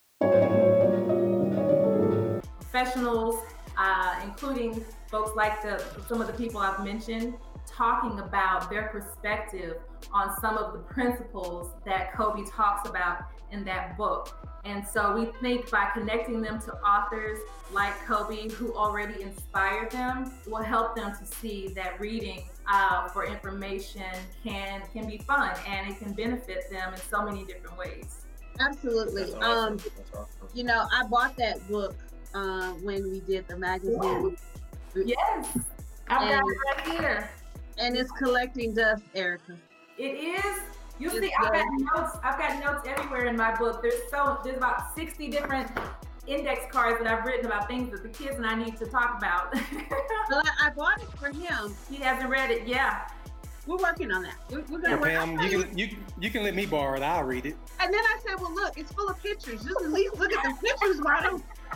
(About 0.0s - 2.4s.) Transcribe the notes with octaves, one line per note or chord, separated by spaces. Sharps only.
A2 F#3 A3 C#5
C5
C#5
A2 F#3 A3
A#2 G3 A#3 D5
A#2 G3 A#3 D#5
C3 D#3 G3
C#5
C3 D#3 G3 D5
A4
G#4
A2 F3 A#3 A4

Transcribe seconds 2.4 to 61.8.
professionals, uh, including folks like the some of the people I've mentioned, talking about their perspective on some of the principles that Kobe talks about in that book. And so we think by connecting them to authors like Kobe, who already inspired them, will help them to see that reading uh, for information can can be fun and it can benefit them in so many different ways. Absolutely. Awesome. Um, awesome. You know, I bought that book uh, when we did the magazine. Yes, I've got it right here. And it's collecting dust, Erica. It is. You it's see, I've got notes. I've got notes everywhere in my book. There's so there's about 60 different index cards that I've written about things that the kids and I need to talk about. well, I, I, bought it for him. He hasn't read it. Yeah. We're working on that. We're, we're gonna yeah, Pam, you can you you can let me borrow it. I'll read it. And then I said, "Well, look, it's full of pictures. Just at least look at the pictures, why don't?"